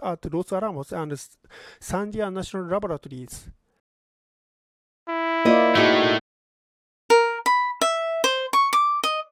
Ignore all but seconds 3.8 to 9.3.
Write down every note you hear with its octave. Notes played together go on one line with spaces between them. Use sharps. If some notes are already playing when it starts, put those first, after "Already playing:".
E4
A#3 F4 C5 D5 D#5
A2 A3 D#4 F#4 G#4
A#4
B5
E5
C5
C#6
D6
D#5